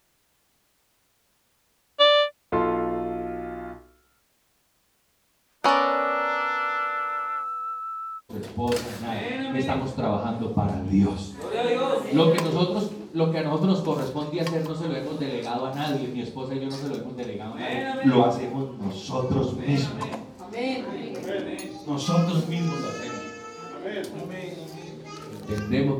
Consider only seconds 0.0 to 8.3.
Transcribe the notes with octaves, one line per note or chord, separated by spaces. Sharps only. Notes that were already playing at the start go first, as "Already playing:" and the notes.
D5
B1 F4 A4 C6
B3 C#4 D4 A#4 D5 E6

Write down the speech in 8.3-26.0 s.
su esposa, nada. Estamos trabajando para Dios. Lo que nosotros, lo que a nosotros nos corresponde hacer no se lo hemos delegado a nadie. Mi esposa y yo no se lo hemos delegado a nadie. Lo hacemos nosotros mismos. Nosotros mismos lo hacemos. Entendemos